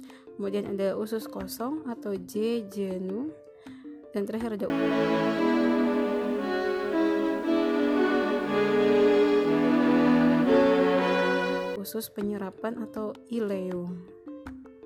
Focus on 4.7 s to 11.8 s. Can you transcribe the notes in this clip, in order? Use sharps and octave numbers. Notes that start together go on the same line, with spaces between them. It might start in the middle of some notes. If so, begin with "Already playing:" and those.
Already playing: E3 A3 C#4
E4
G#3 B3 D4
G#3 C#4 F#4
E4
G#3 B3 D4 E4
F#4
D3 G#3 B3 D4 G#4
E3 B3 D4
F#3 C#4 A4
B4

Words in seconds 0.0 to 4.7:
Kemudian ada usus kosong atau jejunum dan terakhir ada